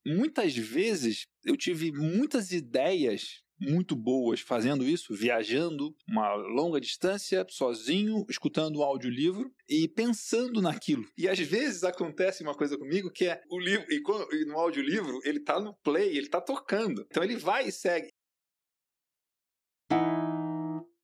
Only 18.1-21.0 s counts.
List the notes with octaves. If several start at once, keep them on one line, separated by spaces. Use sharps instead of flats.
E3 D#4 E4 F#5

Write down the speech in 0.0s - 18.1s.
Muitas vezes eu tive muitas ideias muito boas fazendo isso, viajando uma longa distância, sozinho, escutando um audiolivro e pensando naquilo. E às vezes acontece uma coisa comigo que é o livro, e, quando, e no audiolivro ele tá no play, ele tá tocando. Então ele vai e segue.